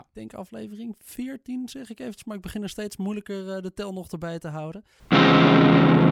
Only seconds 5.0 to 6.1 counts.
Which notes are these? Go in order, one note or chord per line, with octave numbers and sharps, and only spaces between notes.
E2 C#3 F3 G#3 C4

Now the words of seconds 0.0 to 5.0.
Ik denk aflevering 14, zeg ik eventjes. Maar ik begin er steeds moeilijker de tel nog erbij te houden.